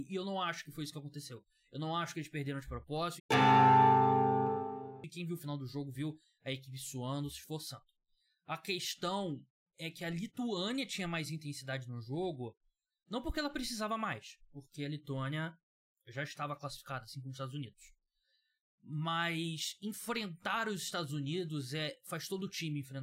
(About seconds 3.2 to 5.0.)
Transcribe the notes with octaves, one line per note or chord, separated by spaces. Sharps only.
G#2 C3 A4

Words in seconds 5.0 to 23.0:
E quem viu o final do jogo viu a equipe suando, se esforçando. A questão é que a Lituânia tinha mais intensidade no jogo, não porque ela precisava mais, porque a Lituânia já estava classificada, assim como os Estados Unidos. Mas enfrentar os Estados Unidos é faz todo o time